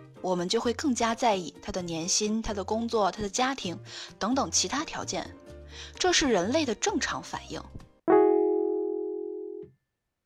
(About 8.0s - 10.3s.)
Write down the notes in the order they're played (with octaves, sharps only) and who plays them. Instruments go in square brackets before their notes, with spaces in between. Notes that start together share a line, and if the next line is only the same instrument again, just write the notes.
[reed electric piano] E4 F#4 G#4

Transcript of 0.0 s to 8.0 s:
我们就会更加在意他的年薪、他的工作、他的家庭等等其他条件。这是人类的正常反应。